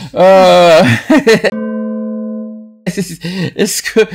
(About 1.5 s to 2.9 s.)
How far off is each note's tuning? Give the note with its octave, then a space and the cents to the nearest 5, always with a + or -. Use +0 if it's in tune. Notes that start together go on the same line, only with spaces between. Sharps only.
A3 +0 C5 -30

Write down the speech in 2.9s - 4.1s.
est-ce que,